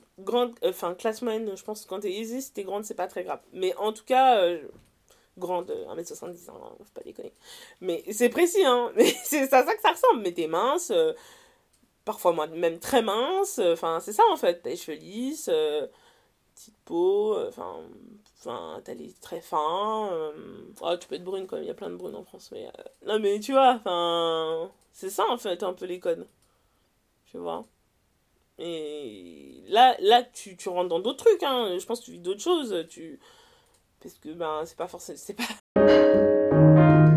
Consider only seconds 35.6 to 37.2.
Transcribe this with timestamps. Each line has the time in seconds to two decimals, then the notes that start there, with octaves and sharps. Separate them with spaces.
35.76 G#3 C#4 D#4
36.14 G#3
36.51 D#3 C#4 D#4
36.76 D#4 F4
36.89 D#3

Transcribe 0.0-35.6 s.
Grande, euh, enfin, classe moyenne, je pense que quand t'es easy, si t'es grande, c'est pas très grave. Mais en tout cas, grande, 1m70, hein, faut pas déconner. Mais c'est précis, hein. C'est à ça que ça ressemble. Mais t'es mince, euh, parfois même très mince. Euh, enfin, c'est ça en fait. T'as les cheveux lisses, euh, petite peau, enfin, enfin, t'as les très fins. Oh, tu peux être brune quand même, il y a plein de brunes en France. Mais non, mais tu vois, enfin, c'est ça en fait un peu les codes. Tu vois? Et là, là tu, tu rentres dans d'autres trucs, hein. Je pense que tu vis d'autres choses. Tu parce que ben c'est pas forcément c'est pas